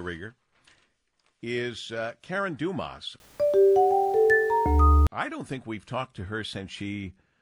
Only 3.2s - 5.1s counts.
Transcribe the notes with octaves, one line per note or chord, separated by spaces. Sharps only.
D5
G4
F#5
G5
A4
A6
A#5
D2
D#6